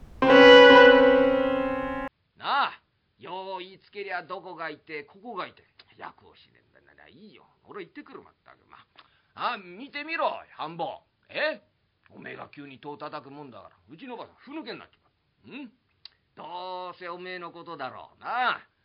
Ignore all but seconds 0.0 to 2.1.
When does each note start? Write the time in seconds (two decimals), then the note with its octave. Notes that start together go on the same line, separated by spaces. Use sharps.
0.22 C4
0.30 C#4 B4
0.70 C4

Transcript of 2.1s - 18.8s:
なあ、よう言いつけりゃどこがいて、ここがいて。役をしねえんだならいいよ。俺行ってくるまったく。まあ、あ、見てみろ、半坊。え？おめえが急に戸を叩くもんだからうちのばさんふぬけになっちまう。うん？どうせおめえのことだろうなあ